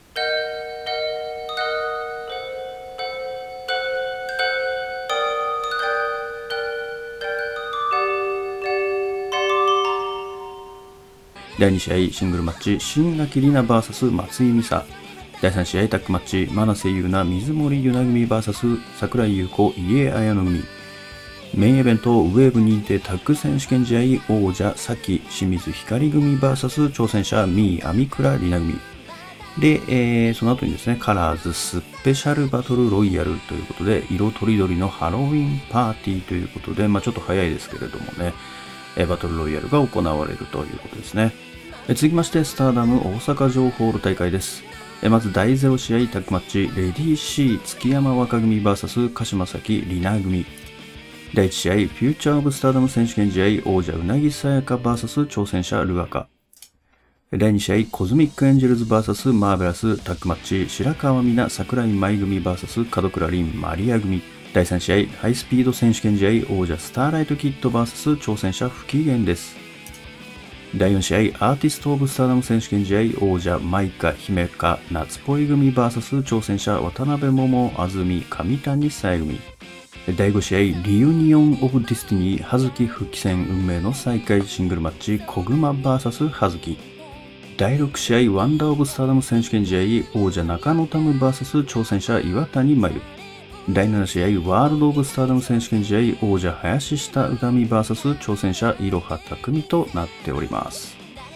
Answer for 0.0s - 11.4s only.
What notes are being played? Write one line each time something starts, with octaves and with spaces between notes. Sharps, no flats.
A#4 D#5 F#5 G6
A#4 D#5 F#5
D#6
A#4 D#5 F#5 F#6
A4 C5 F#5
A4 C5 F#5
A4 C5 F#5 F#6
G6
A4 C5 F#5 F#6
A#4 D5 G5 D#6
D#6
F#6
A#4 D5 G5 G6
A#4 D5 G5 F#6
A#4 D5 G5 G6
F#6
D#6
D6
G4 D5 F#5
G4 D5 F#5
G4 D5 F#5 C6
D6
C6
A#5